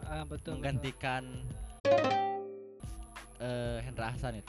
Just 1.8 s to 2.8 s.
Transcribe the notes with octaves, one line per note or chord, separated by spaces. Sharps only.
C#4
F4
D#4
C4
G4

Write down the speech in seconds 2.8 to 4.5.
eh, Hendra Ahsan itu.